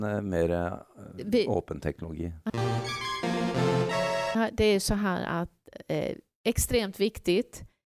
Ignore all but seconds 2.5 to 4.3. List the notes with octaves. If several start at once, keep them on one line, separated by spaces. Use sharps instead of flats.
A#2 G4
D6 G#6 C#7
C6 G#6
F3 A#3
C3 F3 A4
C#5 E5 A#5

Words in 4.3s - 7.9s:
Det är så här att eh, extremt viktigt